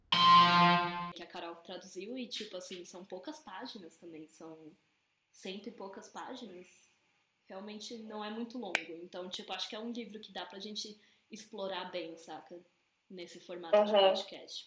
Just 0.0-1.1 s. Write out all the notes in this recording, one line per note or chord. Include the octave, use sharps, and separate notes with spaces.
F3 C6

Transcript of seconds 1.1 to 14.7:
que a Carol traduziu e, tipo assim, são poucas páginas também, são cento e poucas páginas. Realmente não é muito longo. Então, tipo, acho que é um livro que dá pra gente explorar bem, saca? Nesse formato uhum. de podcast.